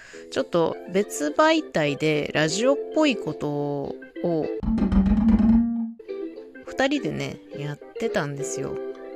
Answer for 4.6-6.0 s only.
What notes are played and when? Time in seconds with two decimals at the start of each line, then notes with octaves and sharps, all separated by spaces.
4.63 A3
4.78 G3
4.92 G3
5.06 G#3
5.17 A3
5.28 G#3
5.39 A3
5.49 A#3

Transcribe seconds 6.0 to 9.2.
二人でね、やってたんですよ。